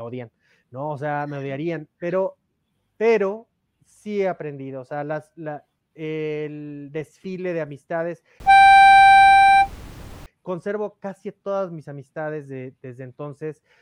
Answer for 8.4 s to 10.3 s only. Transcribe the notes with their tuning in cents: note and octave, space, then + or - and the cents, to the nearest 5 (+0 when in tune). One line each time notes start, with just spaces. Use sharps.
G5 +0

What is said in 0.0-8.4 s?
odian, ¿no? O sea, me odiarían. Pero, pero sí he aprendido. O sea, las, la, el desfile de amistades,